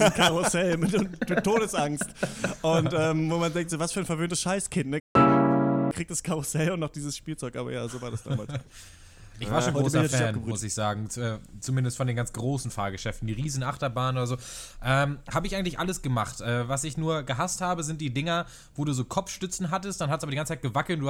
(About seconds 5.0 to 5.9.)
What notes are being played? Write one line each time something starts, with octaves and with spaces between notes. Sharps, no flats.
C#3 G3 A#3 C#4 E4 E6